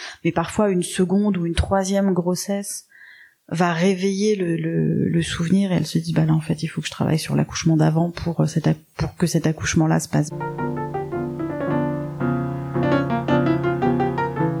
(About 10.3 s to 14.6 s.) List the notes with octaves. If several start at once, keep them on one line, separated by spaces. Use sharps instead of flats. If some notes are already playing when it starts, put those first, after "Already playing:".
Already playing: D3 F3
A#4
E2 D3 F3 A#4
A4
G4
E2 D3 F3 F4
E4
D4
C#4
E2 D3 F3 D4
E2 C#3 F3
E2 C#3 F3
D4
C#4
A#3
E2 C#3 F3 D4
E4
F4
E2 C#3 F3 G4
G4
A#4
C#3 E3 A4